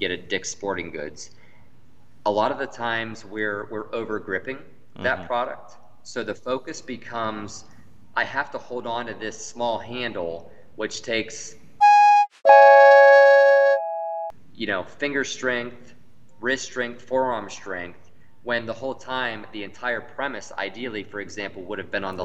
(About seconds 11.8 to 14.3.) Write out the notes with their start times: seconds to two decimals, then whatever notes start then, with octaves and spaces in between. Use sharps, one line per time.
11.81 G#5
12.45 C#5 E5 G#5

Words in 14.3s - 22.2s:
you know, finger strength, wrist strength, forearm strength, when the whole time the entire premise, ideally, for example, would have been on the